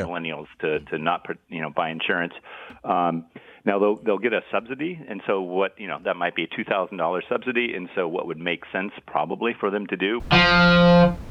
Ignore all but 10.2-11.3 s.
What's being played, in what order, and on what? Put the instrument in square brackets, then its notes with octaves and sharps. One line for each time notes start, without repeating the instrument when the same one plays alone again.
[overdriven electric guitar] F3